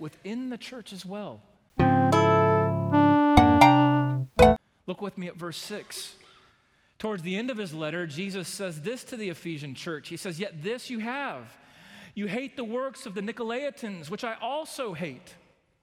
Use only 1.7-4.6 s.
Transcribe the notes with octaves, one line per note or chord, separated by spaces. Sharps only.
G#2 C#3 F3 C4
E4 A4
D4
F2 G#2 A#3 F#5
C3 F5 G5 A#5
A#1 E2 A3 B4 F#5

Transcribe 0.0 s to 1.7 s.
within the church as well.